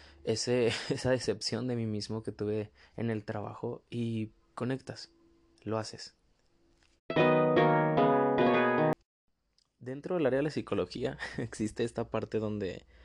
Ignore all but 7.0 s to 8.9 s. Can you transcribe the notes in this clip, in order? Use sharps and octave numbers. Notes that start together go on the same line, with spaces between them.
E5
D#3 F#3 B3 B4 D#5
D#3 F#3 A#3 A#4 C#5
C#3 G#3 B3
B2 A#3 B4
C#5
G#4 B4
D#3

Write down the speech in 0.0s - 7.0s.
ese, esa decepción de mí mismo que tuve en el trabajo y conectas, lo haces.